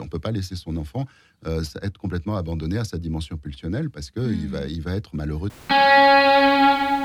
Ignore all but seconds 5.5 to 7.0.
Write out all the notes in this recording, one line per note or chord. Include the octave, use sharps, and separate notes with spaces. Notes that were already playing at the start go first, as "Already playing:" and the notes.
C#4